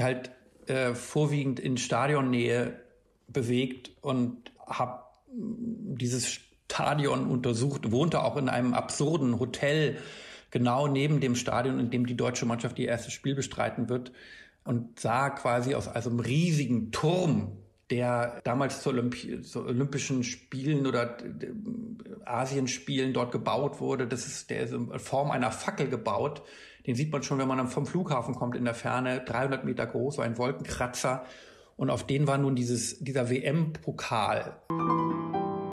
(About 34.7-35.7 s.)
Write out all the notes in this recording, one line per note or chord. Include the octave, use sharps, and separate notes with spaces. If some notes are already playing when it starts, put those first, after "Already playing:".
Already playing: E3 C6
D6
E3 C6
B5
E3
G3 G5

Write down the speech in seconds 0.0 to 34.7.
halt äh, vorwiegend in Stadionnähe bewegt und habe dieses Stadion untersucht, wohnte auch in einem absurden Hotel genau neben dem Stadion, in dem die deutsche Mannschaft ihr erstes Spiel bestreiten wird und sah quasi aus also einem riesigen Turm, der damals zu, Olympi zu Olympischen Spielen oder äh, Asienspielen dort gebaut wurde. Das ist, der ist in Form einer Fackel gebaut. Den sieht man schon, wenn man vom Flughafen kommt in der Ferne, 300 Meter groß, so ein Wolkenkratzer. Und auf den war nun dieses, dieser WM-Pokal